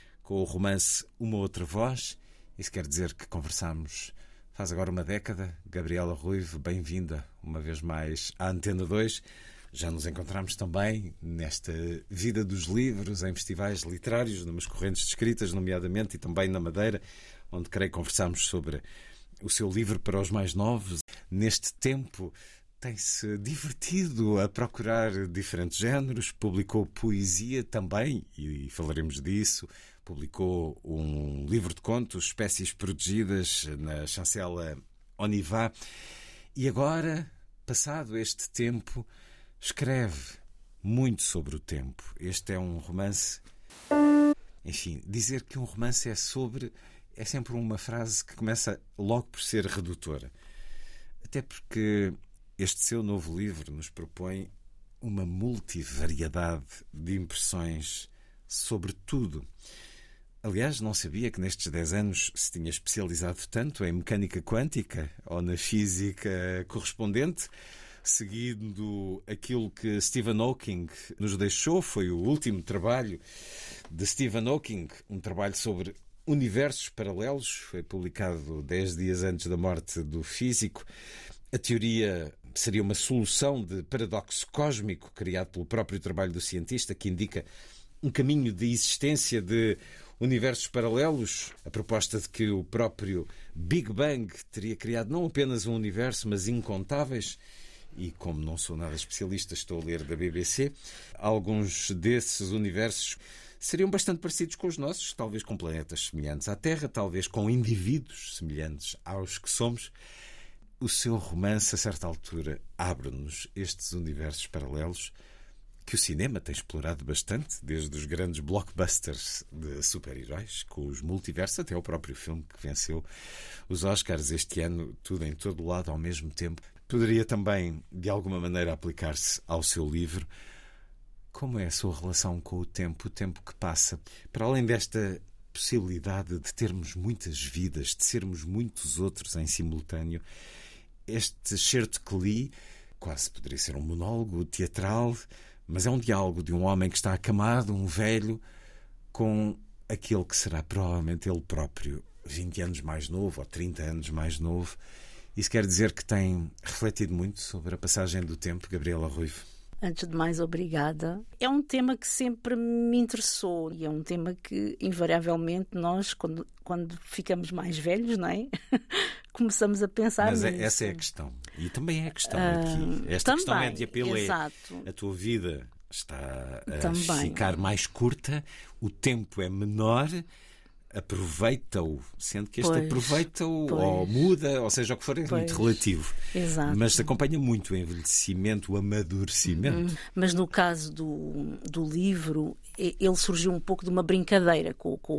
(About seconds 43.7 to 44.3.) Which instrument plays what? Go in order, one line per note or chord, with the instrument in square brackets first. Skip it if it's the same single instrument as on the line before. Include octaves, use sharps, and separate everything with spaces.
[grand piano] D4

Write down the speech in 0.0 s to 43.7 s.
com o romance Uma Outra Voz. Isso quer dizer que conversamos Faz agora uma década. Gabriela Ruivo, bem-vinda uma vez mais à Antena 2. Já nos encontramos também nesta vida dos livros, em festivais literários, numas correntes de escritas, nomeadamente, e também na Madeira, onde creio conversamos sobre o seu livro para os mais novos. Neste tempo tem-se divertido a procurar diferentes géneros, publicou poesia também, e falaremos disso. Publicou um livro de contos, Espécies Protegidas, na chancela Onivá. E agora, passado este tempo, escreve muito sobre o tempo. Este é um romance.